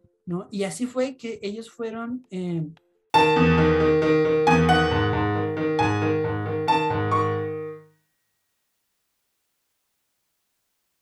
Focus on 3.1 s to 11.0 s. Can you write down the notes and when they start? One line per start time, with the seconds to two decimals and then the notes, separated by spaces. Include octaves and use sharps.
3.14 D#3 A5
3.36 E2
3.58 D#3
3.80 D#3
4.02 D#3
4.25 D#3
4.47 E2 G#5
4.69 D#3 F#5
4.91 G#2
5.13 G#2
5.35 D#3
5.57 D#3
5.79 G#2 G#5
6.02 D#3
6.24 G#2
6.46 D#3
6.67 D#3 A5
6.90 G#2
7.11 D#3 C#6